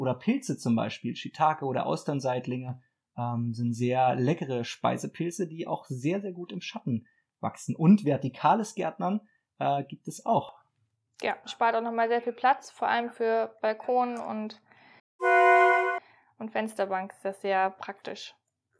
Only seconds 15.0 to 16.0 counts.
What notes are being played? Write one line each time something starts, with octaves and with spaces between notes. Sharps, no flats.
F#4 B4 F5 C6